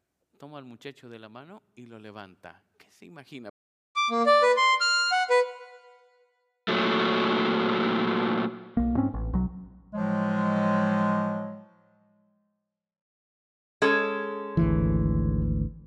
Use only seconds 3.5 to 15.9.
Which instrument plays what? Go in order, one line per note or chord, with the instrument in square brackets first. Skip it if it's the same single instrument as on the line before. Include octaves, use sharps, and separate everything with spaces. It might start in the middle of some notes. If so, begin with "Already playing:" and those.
[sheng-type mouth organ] D6
A#3
D5
B4
C6
F6
F#5
B4
[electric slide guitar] A#2 F#3 A3
[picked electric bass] B1 A#3
G#2 C4 C#4
A1
B1 F#3
[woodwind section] A2 F3 F#3 G#3
[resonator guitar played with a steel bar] G#3 C#4 A4
[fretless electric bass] G#1 D2 E3